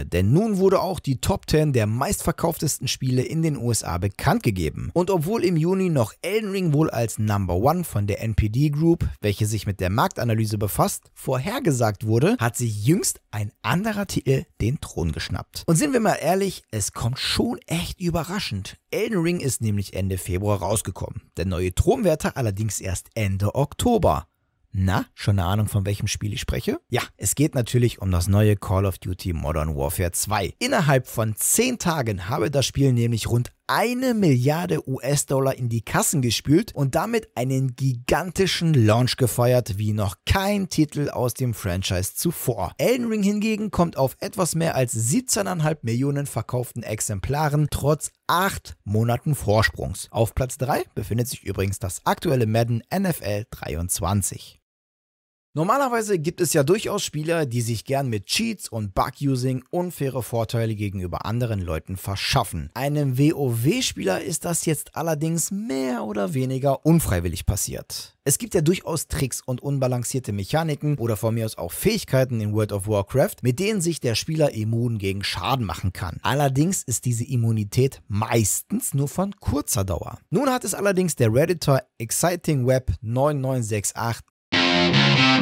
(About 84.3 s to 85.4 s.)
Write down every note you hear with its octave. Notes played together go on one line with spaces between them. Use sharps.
F2
C#2
C3